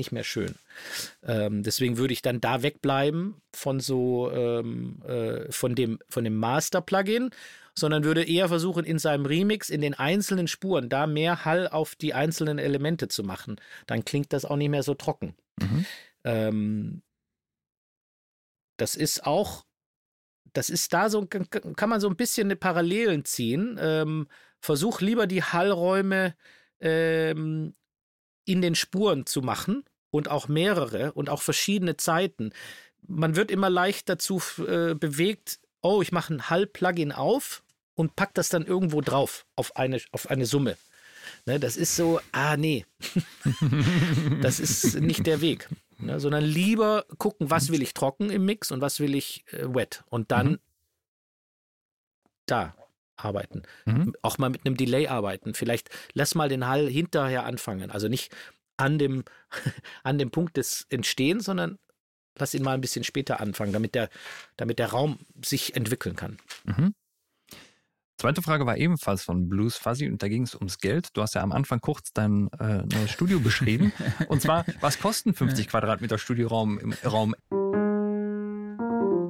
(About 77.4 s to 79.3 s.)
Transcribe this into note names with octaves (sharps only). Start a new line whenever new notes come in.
G3
G#3
A#3
A#3
G3
F3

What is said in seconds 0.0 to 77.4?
nicht mehr schön. Ähm, deswegen würde ich dann da wegbleiben von so, ähm, äh, von dem, von dem Master-Plugin, sondern würde eher versuchen, in seinem Remix, in den einzelnen Spuren, da mehr Hall auf die einzelnen Elemente zu machen. Dann klingt das auch nicht mehr so trocken. Mhm. Ähm, das ist auch das ist da so, kann man so ein bisschen eine Parallelen ziehen. Ähm, versuch lieber die Hallräume ähm, in den Spuren zu machen und auch mehrere und auch verschiedene Zeiten. Man wird immer leicht dazu äh, bewegt, oh, ich mache ein Hall-Plugin auf und pack das dann irgendwo drauf auf eine, auf eine Summe. Ne, das ist so, ah nee, das ist nicht der Weg. Ne, sondern lieber gucken, was will ich trocken im Mix und was will ich äh, wet. Und dann mhm. da arbeiten. Mhm. Auch mal mit einem Delay arbeiten. Vielleicht lass mal den Hall hinterher anfangen. Also nicht an dem, an dem Punkt des Entstehens, sondern lass ihn mal ein bisschen später anfangen, damit der, damit der Raum sich entwickeln kann. Mhm. Zweite Frage war ebenfalls von Blues Fuzzy und da ging es ums Geld. Du hast ja am Anfang kurz dein äh, neues Studio beschrieben. Und zwar, was kosten 50 Quadratmeter Studioraum im Raum